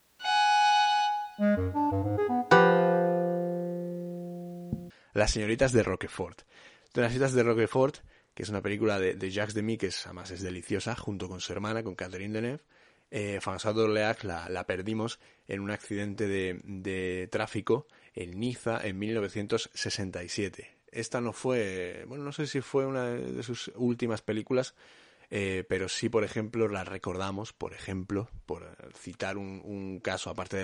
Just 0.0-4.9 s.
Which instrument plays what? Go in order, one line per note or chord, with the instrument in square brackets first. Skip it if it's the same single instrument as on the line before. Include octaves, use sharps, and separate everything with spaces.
[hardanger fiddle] F#5 G#5
[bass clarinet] G#3
F#2
D4
G2
G#2
G#4
B3
[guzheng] F3 [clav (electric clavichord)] G4 B4 F#5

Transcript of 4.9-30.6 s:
Las señoritas de Roquefort. De las señoritas de Roquefort, que es una película de, de Jacques que es, además es deliciosa, junto con su hermana, con Catherine Deneuve, eh, François la, la, perdimos en un accidente de, de tráfico en Niza en 1967 esta no fue, bueno, no sé si fue una de sus últimas películas, eh, pero sí, por ejemplo, la recordamos, por ejemplo, por citar un, caso, aparte de